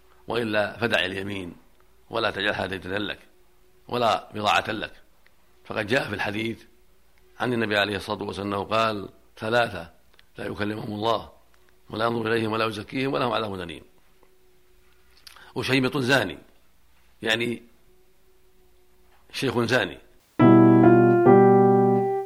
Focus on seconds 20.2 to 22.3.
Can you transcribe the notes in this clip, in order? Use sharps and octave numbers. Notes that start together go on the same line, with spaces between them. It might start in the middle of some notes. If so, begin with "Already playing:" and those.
B2 G3 E4
F4
B2 G3 G4